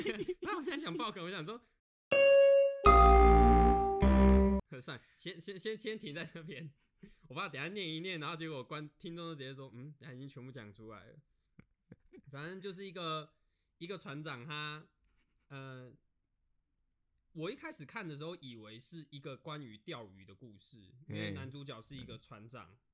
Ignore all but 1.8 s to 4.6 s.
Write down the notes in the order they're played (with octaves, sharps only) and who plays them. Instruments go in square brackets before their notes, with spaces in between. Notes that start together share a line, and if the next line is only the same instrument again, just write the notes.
[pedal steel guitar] C#5
[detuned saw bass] A#1 [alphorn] G4 [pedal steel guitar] F5 D#6
[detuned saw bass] C2 [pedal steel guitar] G3